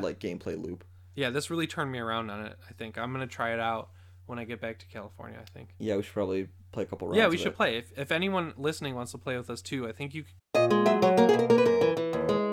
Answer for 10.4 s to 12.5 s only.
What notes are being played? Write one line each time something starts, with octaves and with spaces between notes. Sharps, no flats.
A#2 D#5
G#3
F#3 E5
F#3 C#5
A#3 A#4
G#4
B2
A#4
A#3 A#4
B4
F#2 A#4
E3
E3
D#2
G#3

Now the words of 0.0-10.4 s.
of like gameplay loop. Yeah, this really turned me around on it. I think I'm gonna try it out when I get back to California. I think. Yeah, we should probably play a couple rounds. Yeah, we should it. play. If, if anyone listening wants to play with us too, I think you